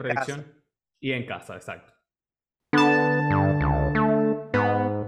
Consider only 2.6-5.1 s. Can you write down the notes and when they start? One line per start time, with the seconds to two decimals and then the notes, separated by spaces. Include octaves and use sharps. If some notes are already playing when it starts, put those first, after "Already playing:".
2.73 D3 B3 A5
3.30 G2
3.61 C#2
3.95 A3
4.54 G#2 B3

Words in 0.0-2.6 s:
predicciones. Y en casa, exacto.